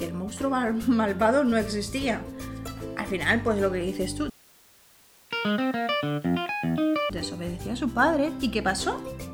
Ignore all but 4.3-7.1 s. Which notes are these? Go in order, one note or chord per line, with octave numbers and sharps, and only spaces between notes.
A#4
G#3
C4
A#3
D5
D3
F2
F4
G#5
E2
D#4
D5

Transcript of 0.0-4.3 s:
que el monstruo mal- malvado no existía. Al final, pues lo que dices tú,